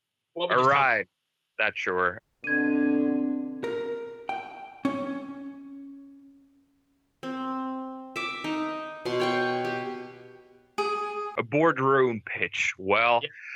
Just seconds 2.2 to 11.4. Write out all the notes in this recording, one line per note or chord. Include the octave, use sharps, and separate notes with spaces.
B2 D3 C4 D4 G#6 D#7
A#4
G5
C#4
C4
E5 D6
D#4
B2 C6
C#5 G5 C#6
G4
G#4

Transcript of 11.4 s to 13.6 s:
A boardroom pitch. Well,